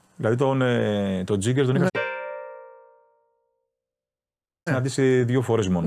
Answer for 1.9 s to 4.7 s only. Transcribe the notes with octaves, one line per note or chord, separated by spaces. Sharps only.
A#4 C5 D5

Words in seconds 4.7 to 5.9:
συναντήσει δύο φορές μόνο.